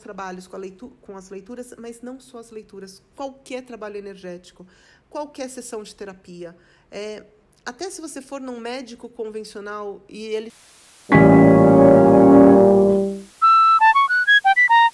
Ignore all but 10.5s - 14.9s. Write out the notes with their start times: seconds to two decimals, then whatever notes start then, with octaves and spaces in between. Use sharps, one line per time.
11.12 A1 A#2 G3 C#4 B6
13.42 E6
13.80 A5
13.95 C#6
14.09 F#6
14.27 G#6
14.45 G5
14.56 B6
14.69 A#5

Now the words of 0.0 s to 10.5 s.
trabalhos com, leitu com as leituras, mas não só as leituras, qualquer trabalho energético, qualquer sessão de terapia. É, até se você for num médico convencional e ele